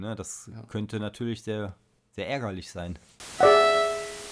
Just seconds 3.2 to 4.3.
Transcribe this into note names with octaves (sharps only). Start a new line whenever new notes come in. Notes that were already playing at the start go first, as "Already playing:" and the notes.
G#4 D5 E5 F#5